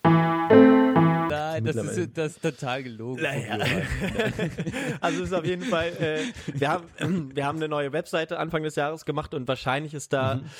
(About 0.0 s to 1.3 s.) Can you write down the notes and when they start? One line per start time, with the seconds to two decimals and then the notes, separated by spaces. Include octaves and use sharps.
0.05 E3
0.50 A3 C4
0.96 E3